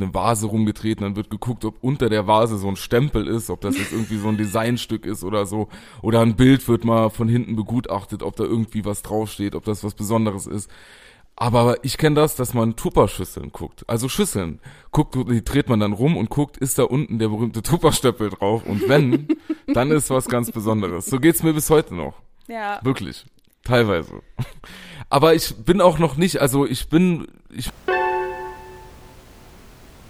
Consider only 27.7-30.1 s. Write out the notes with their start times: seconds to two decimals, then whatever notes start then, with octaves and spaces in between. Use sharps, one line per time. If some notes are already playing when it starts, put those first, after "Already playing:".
27.88 F#4 C5 A5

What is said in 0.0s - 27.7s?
eine Vase rumgetreten, dann wird geguckt, ob unter der Vase so ein Stempel ist, ob das jetzt irgendwie so ein Designstück ist oder so. Oder ein Bild wird mal von hinten begutachtet, ob da irgendwie was draufsteht, ob das was Besonderes ist. Aber ich kenne das, dass man Tupperschüsseln guckt. Also Schüsseln. Guckt, die dreht man dann rum und guckt, ist da unten der berühmte Tupperstöppel drauf? Und wenn, dann ist was ganz Besonderes. So geht's mir bis heute noch. Ja. Wirklich. Teilweise. Aber ich bin auch noch nicht, also ich bin, ich